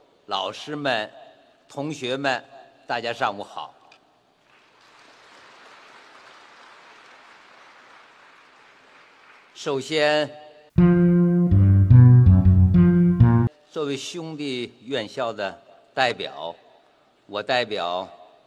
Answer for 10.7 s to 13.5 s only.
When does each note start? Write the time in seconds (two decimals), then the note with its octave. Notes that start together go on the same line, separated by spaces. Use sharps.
10.78 F3
11.51 G2
11.90 B2
12.26 F#2
12.45 F#2
12.74 F3
13.20 A#2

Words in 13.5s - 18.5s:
作为兄弟院校的代表，我代表